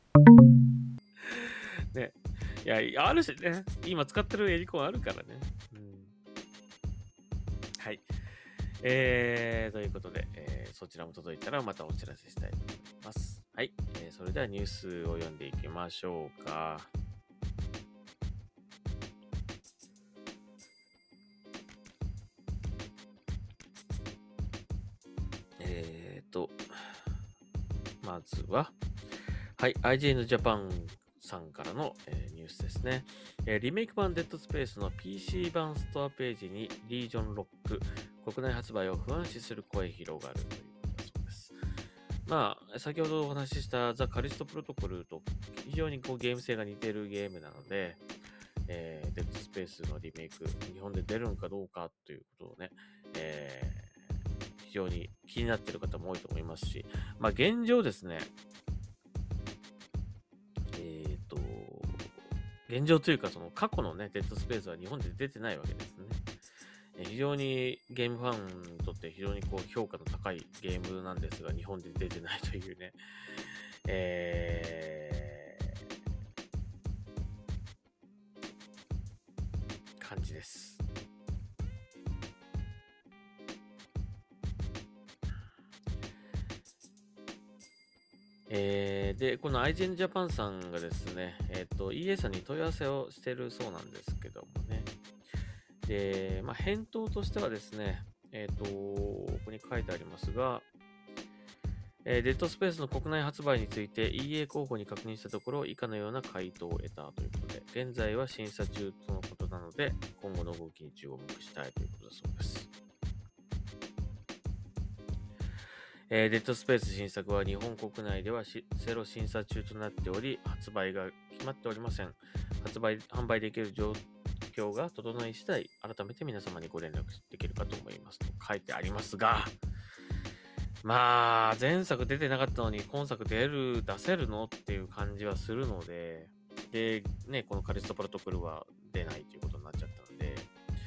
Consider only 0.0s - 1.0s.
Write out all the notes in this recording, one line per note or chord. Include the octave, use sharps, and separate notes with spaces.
D3
A#3
C3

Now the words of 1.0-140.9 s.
ね。いや、あるしね。今使ってるエリコンあるからね。うん。はい。えー、ということで、えー、そちらも届いたらまたお知らせしたいと思います。はい。えー、それではニュースを読んでいきましょうか。えーと、まずは、はい、IGN Japan さんからの、えー、ニュースですね、えー、リメイク版デッドスペースの PC 版ストアページにリージョンロック、国内発売を不安視する声広がるということだそうです。まあ、先ほどお話ししたザ・カリストプロトコルと非常にこうゲーム性が似てるゲームなので、えー、デッドスペースのリメイク、日本で出るんかどうかということをね、えー、非常に気になっている方も多いと思いますし、まあ現状ですね、えっと現状というか、その過去のね、デッドスペースは日本で出てないわけですね。非常にゲームファンにとって非常にこう評価の高いゲームなんですが、日本で出てないというね、えー、感じです。えー、で、この IGN Japan さんがですね、えっ、ー、と、EA さんに問い合わせをしてるそうなんですけどもね。で、まあ、返答としてはですね、えっ、ー、と、ここに書いてありますが、えー、デッドスペースの国内発売について EA 候補に確認したところ、以下のような回答を得たということで、現在は審査中とのことなので、今後の動きに注目したいということだそうです。えー、デッドスペース新作は日本国内ではセロ審査中となっており、発売が決まっておりません。発売、販売できる状況が整い次第、改めて皆様にご連絡できるかと思いますと書いてありますが、まあ、前作出てなかったのに今作出る、出せるのっていう感じはするので、で、ね、このカリストプロトコルは出ないということになっちゃったので、